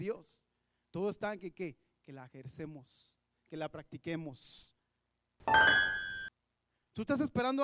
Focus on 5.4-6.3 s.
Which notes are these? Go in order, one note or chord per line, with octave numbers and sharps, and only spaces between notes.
A5
G6
F#6
G#6